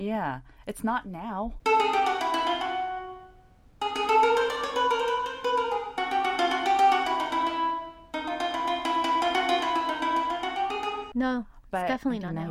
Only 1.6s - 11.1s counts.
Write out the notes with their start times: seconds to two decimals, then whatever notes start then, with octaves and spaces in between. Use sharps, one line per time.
1.66 A4
1.80 G#4
1.93 G4
2.06 F#4
2.21 E4
2.34 E4
2.47 F4
2.61 F#4
3.81 G#4
3.96 G#4
4.09 A4
4.23 A#4
4.37 C5
4.50 D5
4.63 C#5
4.76 B4
4.91 A#4
4.99 C5
5.08 B4
5.26 C5
5.44 B4
5.57 A#4
5.71 G#4
5.98 F#4
6.11 G4
6.24 F#4
6.39 F4
6.51 F#4
6.66 G4
6.79 G4
6.92 F#4
7.06 E4
7.20 D#4
7.32 E4
7.46 E4
8.14 D#4
8.27 F4
8.40 F4
8.54 E4
8.67 F4
8.85 E4
9.04 E4
9.22 F4
9.35 F#4
9.49 F4
9.62 E4
9.75 E4
9.89 D#4
10.02 E4
10.16 E4
10.30 F4
10.43 F#4
10.56 G4
10.70 G#4
10.83 G#4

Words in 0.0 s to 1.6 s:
Yeah, it's not now.